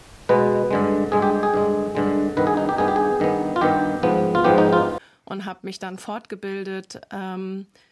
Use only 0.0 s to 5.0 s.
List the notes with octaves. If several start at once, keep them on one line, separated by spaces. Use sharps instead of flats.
B2 G#3 B3 B4
G2 D3 G#3
G2 D3 G#3 G#4
G4
G#4
G2 D3 G#3
G2 D3 G#3
G2 D#3 B3 B4
G#4
D#4
G4
G2 D#3 B3 G#4
G4
G#4
G2 D#3 B3
F4
G2 D#3 B3 G4
G#2 F3 B3
F4
G#2 F3 B3 G4
D#4
F4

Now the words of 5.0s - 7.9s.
und habe mich dann fortgebildet ähm,